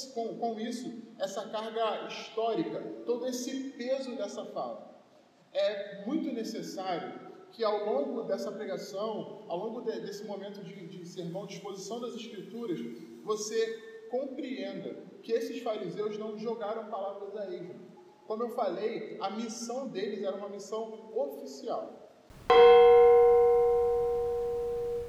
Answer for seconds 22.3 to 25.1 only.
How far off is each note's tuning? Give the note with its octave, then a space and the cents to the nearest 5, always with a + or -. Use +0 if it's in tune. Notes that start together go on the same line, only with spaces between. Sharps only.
A#4 +35 F#5 +20 C6 +0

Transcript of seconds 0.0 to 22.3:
com, com isso essa carga histórica, todo esse peso dessa fala. É muito necessário que ao longo dessa pregação, ao longo de, desse momento de, de sermão, de exposição das Escrituras, você compreenda que esses fariseus não jogaram palavras a esmo. Como eu falei, a missão deles era uma missão oficial.